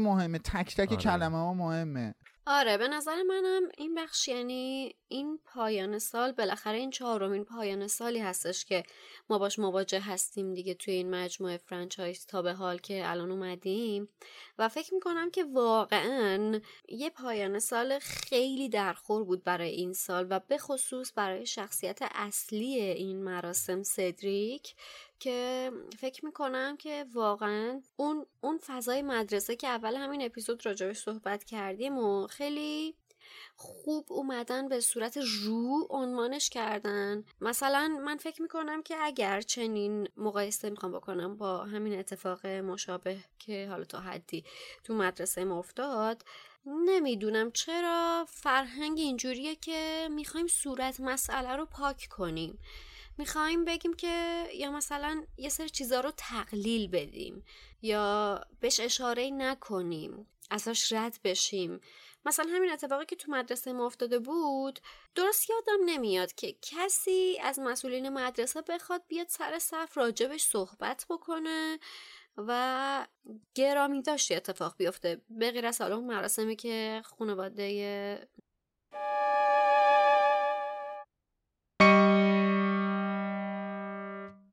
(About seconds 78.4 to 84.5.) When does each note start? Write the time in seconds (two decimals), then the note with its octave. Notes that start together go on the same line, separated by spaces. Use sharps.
78.98 D5 G#5
81.80 G3 D#5 C#6 C#7 D#7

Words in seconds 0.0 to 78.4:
مهمه. تک تک آره. کلمه ها مهمه. آره به نظر منم این بخش یعنی این پایان سال بالاخره این چهارمین پایان سالی هستش که ما باش مواجه هستیم دیگه توی این مجموعه فرانچایز تا به حال که الان اومدیم. و فکر می‌کنم که واقعا یه پایان سال خیلی درخور بود برای این سال و به خصوص برای شخصیت اصلی این مراسم سدریک. که فکر می‌کنم که واقعا اون اون فضای مدرسه که اول همین اپیزود راجبش صحبت کردیم و خیلی خوب اومدن به صورت رو عنوانش کردن. مثلا من فکر می‌کنم که اگر چنین مقایسه می‌خوام بکنم با همین اتفاق مشابه که حالا تا حدی تو مدرسه ما افتاد نمی‌دونم چرا فرهنگ اینجوریه که می‌خوایم صورت مسئله رو پاک کنیم. می‌خوایم بگیم که یا مثلا یه سر چیزا رو تقلیل بدیم یا بهش اشاره نکنیم ازش رد بشیم. مثلا همین اتفاقی که تو مدرسه ما افتاده بود درست یادم نمیاد که کسی از مسئولین مدرسه بخواد بیاد سر صف راجبش صحبت بکنه و گرامی داشتی اتفاق بیفته. به غیر از اون مراسمی که خانواده